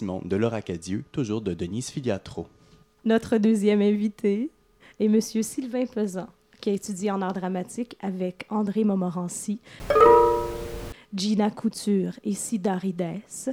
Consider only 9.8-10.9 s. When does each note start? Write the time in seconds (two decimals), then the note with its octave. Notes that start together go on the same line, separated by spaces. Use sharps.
9.90 D5
9.95 A4
10.00 A#4
10.06 F4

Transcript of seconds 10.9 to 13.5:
Gina Couture et Sida Rides.